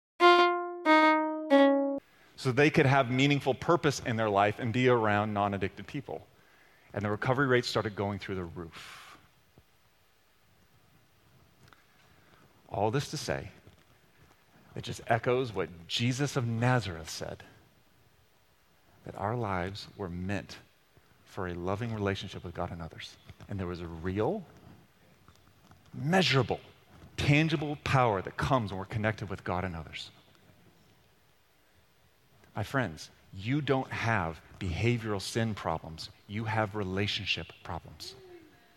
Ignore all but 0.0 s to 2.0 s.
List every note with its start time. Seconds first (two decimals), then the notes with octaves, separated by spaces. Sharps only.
0.21 F4
0.86 D#4
1.51 C#4